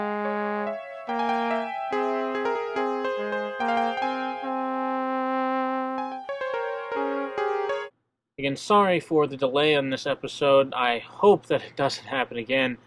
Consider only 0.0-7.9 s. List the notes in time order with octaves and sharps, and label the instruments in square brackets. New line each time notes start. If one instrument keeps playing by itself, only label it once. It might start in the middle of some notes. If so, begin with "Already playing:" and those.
Already playing: [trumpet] G#3 [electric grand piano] F5 G5
[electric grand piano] C#5
E5
[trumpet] A#3 [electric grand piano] G5
[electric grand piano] G#5
G5
E5
[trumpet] C4 [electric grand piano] G#4
[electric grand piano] G#4
A#4
G#4
[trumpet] C4 [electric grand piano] G#4
[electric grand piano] C5
[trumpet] G#3
[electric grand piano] C5
[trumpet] A#3 [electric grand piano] G5
[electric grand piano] F5
G5
G5
[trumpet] C4 [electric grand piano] G#5
[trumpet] C4
[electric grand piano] G#5
G5
C#5
C5
A#4
A#4
[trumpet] C#4 [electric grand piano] G#4
[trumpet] G4 [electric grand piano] G#4
[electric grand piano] C#5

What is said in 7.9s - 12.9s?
Again, sorry for the delay on this episode. I hope that it doesn't happen again.